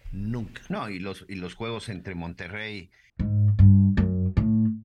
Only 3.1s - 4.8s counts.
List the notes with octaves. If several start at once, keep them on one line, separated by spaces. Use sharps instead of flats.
G#2
G2
F#2
A2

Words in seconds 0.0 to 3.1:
Nunca. No, y los, y los juegos entre Monterrey y